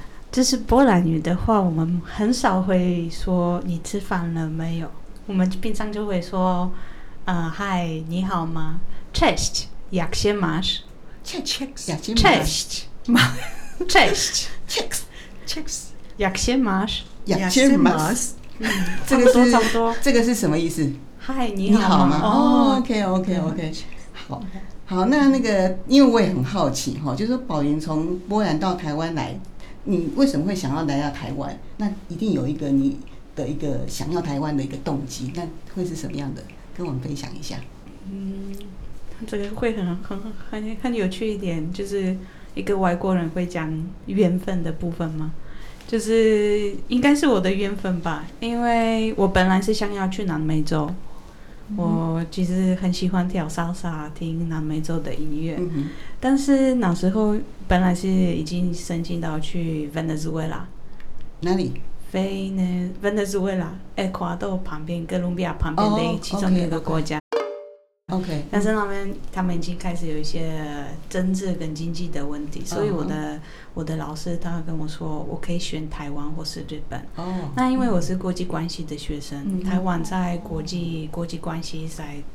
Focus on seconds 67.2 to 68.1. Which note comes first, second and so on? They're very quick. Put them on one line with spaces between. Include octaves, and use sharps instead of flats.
A#4 D5 G#4